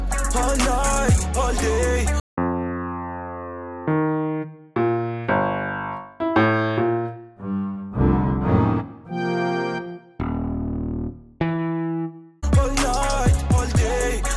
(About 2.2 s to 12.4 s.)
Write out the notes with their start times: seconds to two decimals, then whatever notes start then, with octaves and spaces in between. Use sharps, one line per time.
2.37 F2
3.87 D#3
4.76 A#2
5.29 G1
6.20 E4
6.36 A2
6.77 A#2
7.38 G2
7.94 F1 C2 F2 D3
8.41 F2 A2 D#3 F#3 A#3 C#4
9.08 C3 F3 A#3 G5
10.20 D#1
11.41 E3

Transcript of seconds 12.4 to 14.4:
all night, all day,